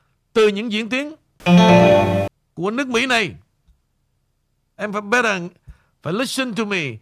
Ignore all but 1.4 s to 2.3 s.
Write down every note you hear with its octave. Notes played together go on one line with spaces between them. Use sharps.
F3
A3
A#2
G2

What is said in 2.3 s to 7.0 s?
của nước Mỹ này. Em phải better, phải listen to me.